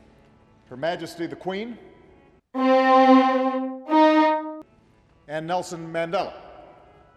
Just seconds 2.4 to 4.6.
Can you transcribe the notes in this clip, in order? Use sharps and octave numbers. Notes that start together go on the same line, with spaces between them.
C4
D#4